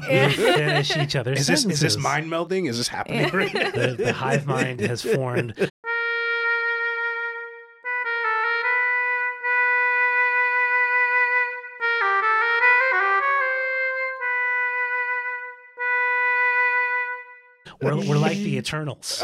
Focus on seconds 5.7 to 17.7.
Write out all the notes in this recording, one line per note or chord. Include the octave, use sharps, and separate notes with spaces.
A#4
B4
A#4
A4
A#4
B4
B4
A#4
G4
A4
A#4
B4
C5
F#4
G4
C#5
C5
B4
B4